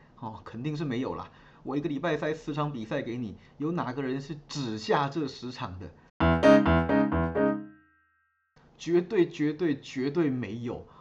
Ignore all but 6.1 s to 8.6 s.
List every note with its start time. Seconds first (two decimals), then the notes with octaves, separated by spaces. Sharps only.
6.20 E2
6.43 C#3 G#3 D#4
6.66 E2
6.89 C#3 G#3 D#4
7.12 E2
7.35 C#3 G#3 D#4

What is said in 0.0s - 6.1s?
哦，肯定是没有啦。我一个礼拜塞十场比赛给你，有哪个人是只下这十场的？